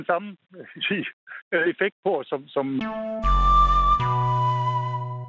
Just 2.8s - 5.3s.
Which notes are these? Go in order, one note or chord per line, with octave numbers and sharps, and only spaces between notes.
A3
F#1 D6
B2 B5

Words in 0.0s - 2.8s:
den samme sige, øh, effekt på som, som,